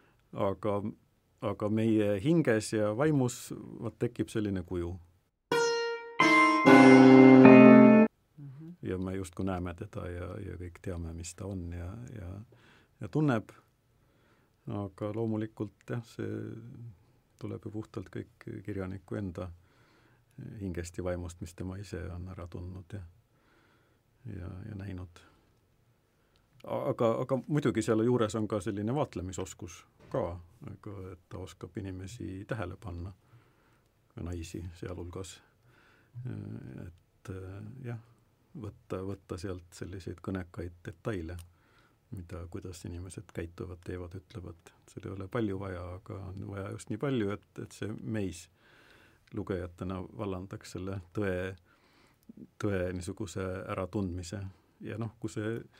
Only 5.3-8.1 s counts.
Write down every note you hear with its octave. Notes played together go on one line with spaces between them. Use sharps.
A#4
A3 D#4 E4 C6
G2 C3 C#4 E4
A3 A4 D#5